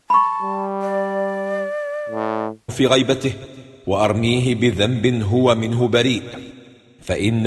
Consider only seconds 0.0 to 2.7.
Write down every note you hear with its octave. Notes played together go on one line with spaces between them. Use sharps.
A5 B5 C#6
G3
D5
A2